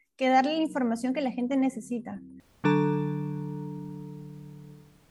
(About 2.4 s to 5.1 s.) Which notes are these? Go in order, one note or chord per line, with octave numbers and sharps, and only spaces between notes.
D3 F#3 D4 A4 A#5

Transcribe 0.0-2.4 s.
que darle la información que la gente necesita